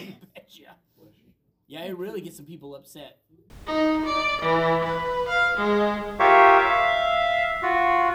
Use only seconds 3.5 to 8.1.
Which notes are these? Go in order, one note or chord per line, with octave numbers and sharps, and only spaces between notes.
D#4
D5
E3
B4
F5
G#3
F4 G4 A#4 C#5 E5 F5
E5 F5
F4 F#4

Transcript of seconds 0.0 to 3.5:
Betcha. Yeah, it really gets some people upset.